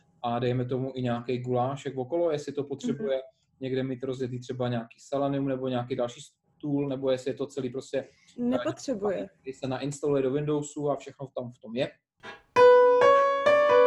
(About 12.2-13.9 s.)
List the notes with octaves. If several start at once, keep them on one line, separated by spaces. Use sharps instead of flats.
B4
C#5
D5
B4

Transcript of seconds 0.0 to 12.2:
a dejme tomu i nějaký gulášek okolo, jestli to potřebuje mm-hmm někde mít rozjetý třeba nějaký Selenium nebo nějaký další tool, nebo jestli je to celý prostě... Nepotřebuje. Když se nainstaluje do Windowsu a všechno tam v tom je.